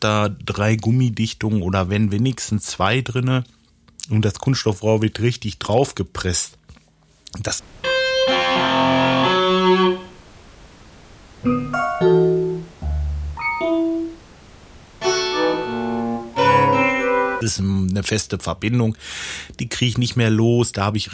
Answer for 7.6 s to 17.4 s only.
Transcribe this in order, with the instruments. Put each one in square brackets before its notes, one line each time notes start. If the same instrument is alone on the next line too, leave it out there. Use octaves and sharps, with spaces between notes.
[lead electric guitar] C5
C4 F4
C3 F3
F#3
[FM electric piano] A1 D3 B3 D#6
D#5 F5 F#5 C#6 F6
E3 F#4 A4 D#5
D2
A#5 D#6 C#7
E4
[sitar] A3 F#4
[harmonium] E3 D#4 D5
A#2
[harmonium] G#2 A#5 [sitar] C#3 B4
[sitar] C4
[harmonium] G4 B4